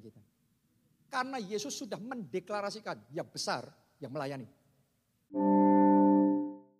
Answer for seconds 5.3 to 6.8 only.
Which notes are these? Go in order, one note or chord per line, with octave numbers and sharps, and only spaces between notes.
C3 G3 D4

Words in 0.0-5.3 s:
kita. Karena Yesus sudah mendeklarasikan yang besar, yang melayani.